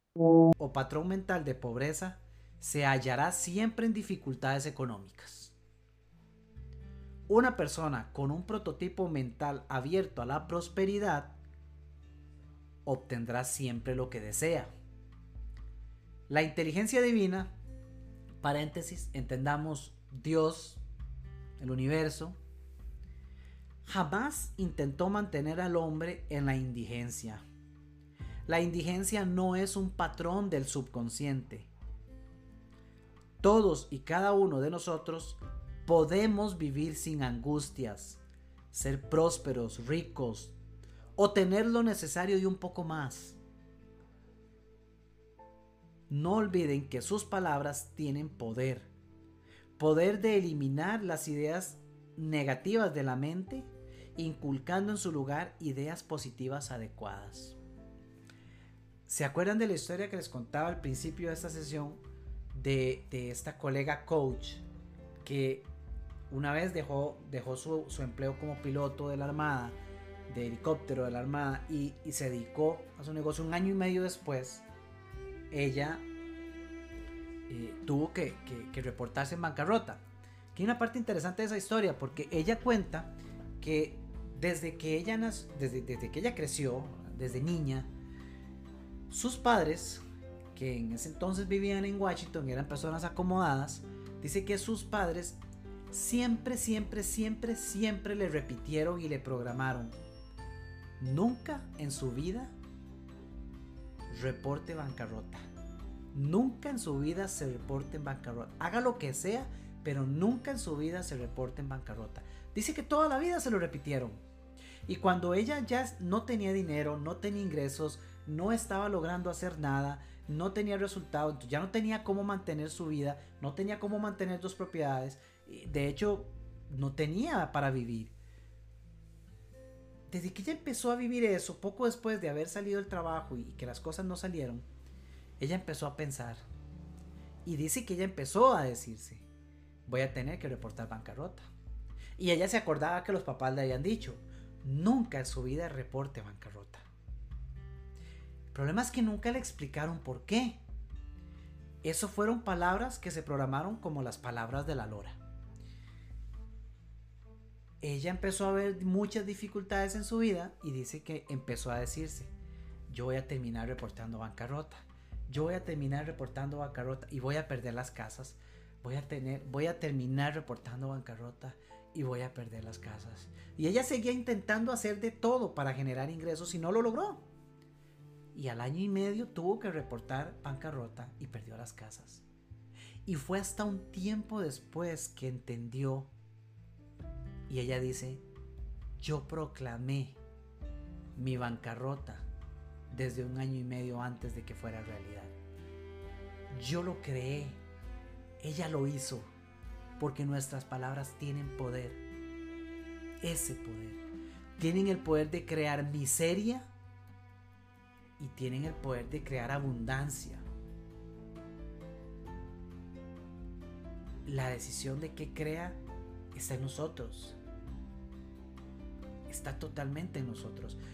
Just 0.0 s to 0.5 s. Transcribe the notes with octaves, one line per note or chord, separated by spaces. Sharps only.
E3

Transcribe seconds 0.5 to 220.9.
o patrón mental de pobreza se hallará siempre en dificultades económicas. Una persona con un prototipo mental abierto a la prosperidad obtendrá siempre lo que desea. La inteligencia divina, paréntesis, entendamos Dios, el universo, jamás intentó mantener al hombre en la indigencia. La indigencia no es un patrón del subconsciente. Todos y cada uno de nosotros podemos vivir sin angustias, ser prósperos, ricos o tener lo necesario y un poco más. No olviden que sus palabras tienen poder. Poder de eliminar las ideas negativas de la mente, inculcando en su lugar ideas positivas adecuadas. ¿Se acuerdan de la historia que les contaba al principio de esta sesión de, esta colega coach que una vez dejó, dejó su, empleo como piloto de la Armada, de helicóptero de la Armada, y, se dedicó a su negocio un año y medio después? Ella eh, tuvo que, reportarse en bancarrota. Que hay una parte interesante de esa historia, porque ella cuenta que desde que ella, desde, desde que ella creció, desde niña, sus padres, que en ese entonces vivían en Washington, eran personas acomodadas, dice que sus padres siempre, siempre, siempre, siempre le repitieron y le programaron. Nunca en su vida reporte bancarrota. Nunca en su vida se reporte en bancarrota. Haga lo que sea, pero nunca en su vida se reporte en bancarrota. Dice que toda la vida se lo repitieron. Y cuando ella ya no tenía dinero, no tenía ingresos, no estaba logrando hacer nada, no tenía resultado, ya no tenía cómo mantener su vida, no tenía cómo mantener dos propiedades, de hecho no tenía para vivir. Desde que ella empezó a vivir eso, poco después de haber salido del trabajo y que las cosas no salieron, ella empezó a pensar. Y dice que ella empezó a decirse, voy a tener que reportar bancarrota. Y ella se acordaba que los papás le habían dicho, nunca en su vida reporte bancarrota. El problema es que nunca le explicaron por qué. Eso fueron palabras que se programaron como las palabras de la lora. Ella empezó a ver muchas dificultades en su vida y dice que empezó a decirse, yo voy a terminar reportando bancarrota, yo voy a terminar reportando bancarrota y voy a perder las casas, voy a tener, voy a terminar reportando bancarrota y voy a perder las casas. Y ella seguía intentando hacer de todo para generar ingresos y no lo logró y al año y medio tuvo que reportar bancarrota y perdió las casas. Y fue hasta un tiempo después que entendió y ella dice, yo proclamé mi bancarrota desde un año y medio antes de que fuera realidad. Yo lo creé, ella lo hizo, porque nuestras palabras tienen poder, ese poder. Tienen el poder de crear miseria y tienen el poder de crear abundancia. La decisión de qué crea está en nosotros. Está totalmente en nosotros.